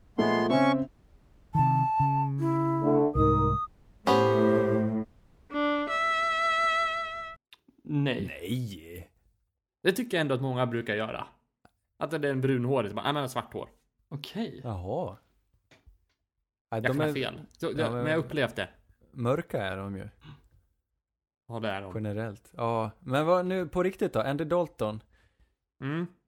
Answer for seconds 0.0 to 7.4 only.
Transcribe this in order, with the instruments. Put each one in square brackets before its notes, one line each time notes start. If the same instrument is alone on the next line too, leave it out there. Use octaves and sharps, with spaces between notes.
[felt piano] A#2 F3 A3 [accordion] G#3 B3 C6
[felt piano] C#3 C4 E5 [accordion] C#4 C#6
[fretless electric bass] C3 D#3 [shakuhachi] A5
[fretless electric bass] C#3
[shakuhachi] E4
[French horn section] D3 A3
[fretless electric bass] C2 G#2 [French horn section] D#4 A#4 [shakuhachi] D#6
[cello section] A2 [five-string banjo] B3 C#4 [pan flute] G4 [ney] C5
[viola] D4
E5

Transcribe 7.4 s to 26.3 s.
Nej. Nej! Det tycker jag ändå att många brukar göra. Att det är en brunhårig som bara, nej men har svart hår. Okej. Jaha. Nej, Jag ha är fel. Så, Ja, men... men- men jag upplevt det. mörka är de ju. Ja, det är de. Generellt. Ja, men vad nu på riktigt då? Andy Dalton. Mm.